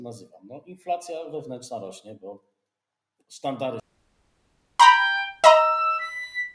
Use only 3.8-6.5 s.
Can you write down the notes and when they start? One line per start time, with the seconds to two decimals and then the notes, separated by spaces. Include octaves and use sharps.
4.80 G5 A#5 B5
5.44 D#5 A#5 E6
6.00 B6